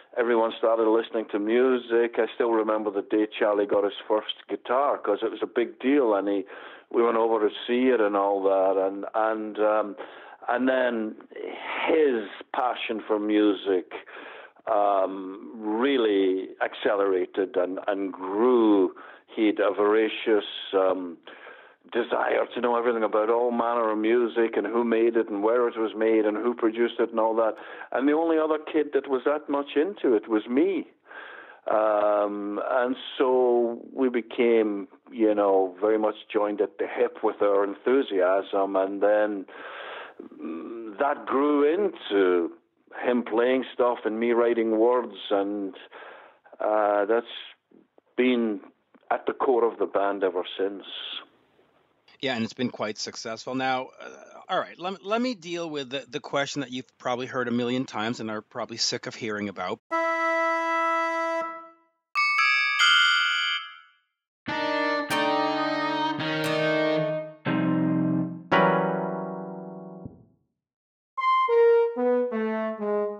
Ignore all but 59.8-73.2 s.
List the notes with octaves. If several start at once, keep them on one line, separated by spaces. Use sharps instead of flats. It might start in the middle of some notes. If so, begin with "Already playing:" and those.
E4 E5
D6 C#7
D#6 E6 G#6 D7
D#6 F6 F#6 C7 F#7 G7
D#3 D4 A#4
D3 A3 D#4 D5 G5
D#3 C#4
A3 D4 D#4
C3 F3 G3 C4 D#4
E3 F#3 G3 C#4 A#4 B4
C6
A#4
B3
A3
G#3